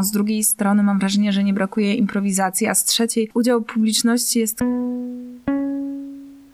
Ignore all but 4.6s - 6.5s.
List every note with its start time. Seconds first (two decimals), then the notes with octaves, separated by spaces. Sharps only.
4.61 B3
5.48 C#4